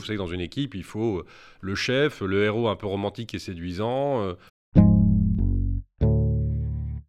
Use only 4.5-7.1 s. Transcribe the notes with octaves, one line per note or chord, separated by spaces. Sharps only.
E1 G#2 F3 G#3
F#1
D2 A2